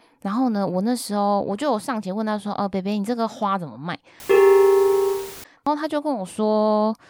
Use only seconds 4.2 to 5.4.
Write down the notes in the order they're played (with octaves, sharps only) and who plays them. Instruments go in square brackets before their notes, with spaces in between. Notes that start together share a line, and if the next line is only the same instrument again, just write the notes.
[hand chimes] G4 G#4 A#4